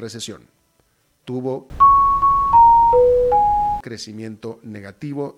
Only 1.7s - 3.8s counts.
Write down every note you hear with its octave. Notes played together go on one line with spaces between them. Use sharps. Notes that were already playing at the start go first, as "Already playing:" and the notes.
C#6
C#6
A#5
B4
G#5